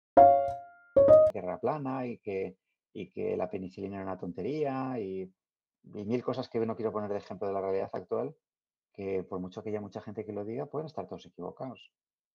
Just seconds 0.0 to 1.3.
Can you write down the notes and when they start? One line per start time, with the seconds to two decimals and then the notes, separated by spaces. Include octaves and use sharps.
0.17 C#5 F5
0.96 C#5
1.08 D#5